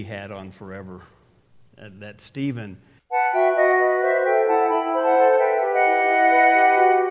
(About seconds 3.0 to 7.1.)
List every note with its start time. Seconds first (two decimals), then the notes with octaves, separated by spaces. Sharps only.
3.10 B4 F#5 A5
3.33 F#4 E5 G5
3.56 F#4 D#5 F#5
3.78 B4 D#5
4.02 C5 E5
4.25 A4 E5 G5
4.47 E4 F#5 A5
4.70 E4 G5 B5
4.93 C5 B5
5.04 F#5 A5
5.16 A4
5.31 F#5
5.38 B4 E5 G5
5.61 G4
5.73 D#5 F#5
5.84 E4
6.07 E4
6.30 B4
6.53 G4
6.76 F#4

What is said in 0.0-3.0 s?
had on forever. Uh, that Stephen